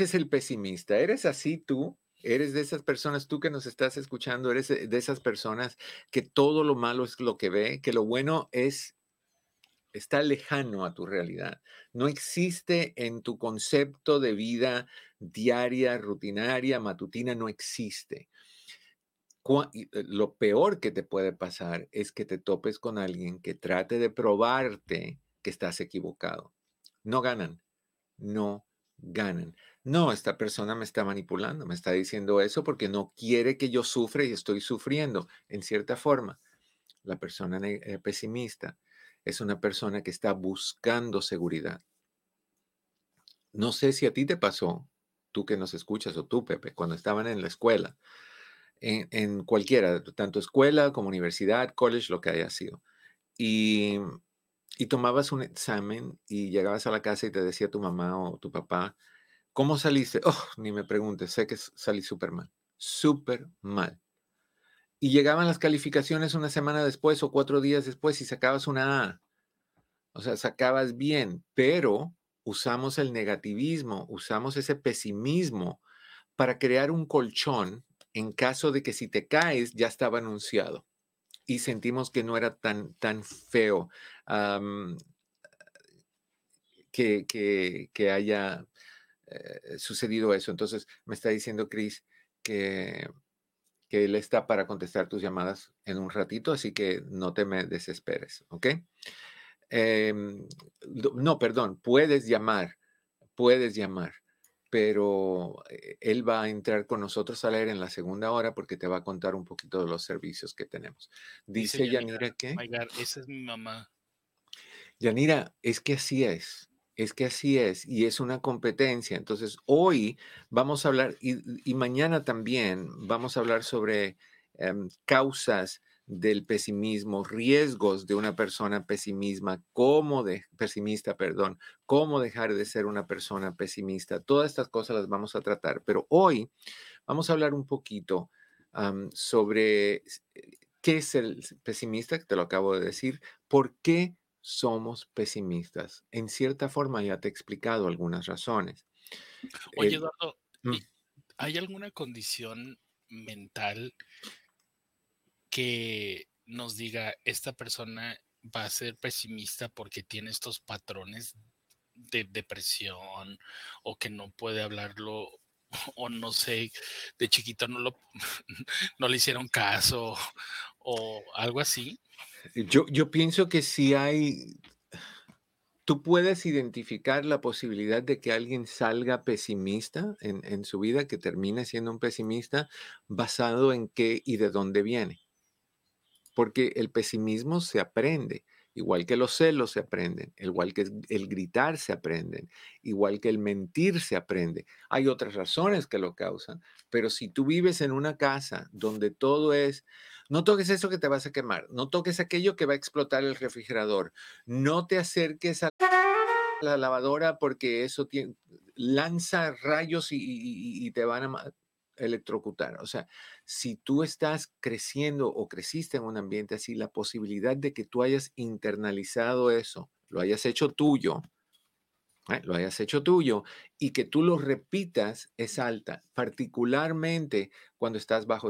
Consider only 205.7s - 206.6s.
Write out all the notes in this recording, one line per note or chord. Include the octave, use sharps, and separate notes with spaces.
F#4
F#4
G4
A4
A#4